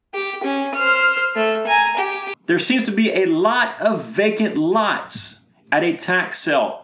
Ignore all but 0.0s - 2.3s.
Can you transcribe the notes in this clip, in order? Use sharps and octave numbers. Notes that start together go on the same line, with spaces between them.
G4
C#4
C5 F6
A3
G#5 A#5
G4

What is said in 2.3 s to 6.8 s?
There seems to be a lot of vacant lots at a tax sale.